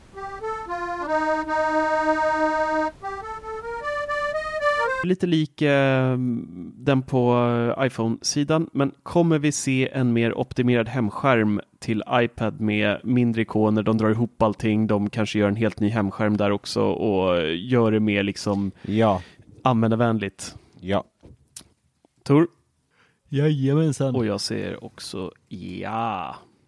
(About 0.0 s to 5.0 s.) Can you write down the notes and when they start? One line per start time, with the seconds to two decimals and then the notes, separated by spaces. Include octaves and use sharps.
0.15 G4
0.41 A4
0.67 F4
1.01 D4
1.07 D#4
1.46 D#4
3.03 G4
3.22 A4
3.42 A4
3.62 A#4
3.82 D5
4.08 D5
4.34 D#5
4.60 D5
4.79 A#4
4.87 C5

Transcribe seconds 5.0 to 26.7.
lite lik eh, den på eh, iPhone-sidan, men kommer vi se en mer optimerad hemskärm till iPad med mindre ikoner? De drar ihop allting. De kanske gör en helt ny hemskärm där också och gör det mer liksom Ja. användarvänligt. Ja. Tor? Jajamensan. Och jag säger också ja.